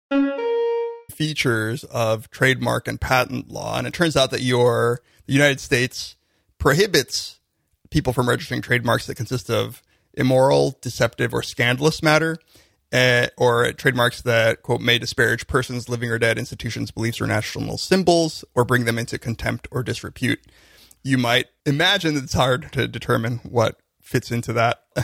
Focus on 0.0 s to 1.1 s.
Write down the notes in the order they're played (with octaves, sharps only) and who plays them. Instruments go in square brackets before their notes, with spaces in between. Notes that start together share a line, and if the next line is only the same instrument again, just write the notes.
[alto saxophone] C#4
A#4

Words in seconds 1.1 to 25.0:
features of trademark and patent law. And it turns out that your the United States prohibits people from registering trademarks that consist of immoral, deceptive, or scandalous matter, uh, or trademarks that quote may disparage persons, living or dead, institutions, beliefs, or national symbols, or bring them into contempt or disrepute. You might imagine that it's hard to determine what fits into that.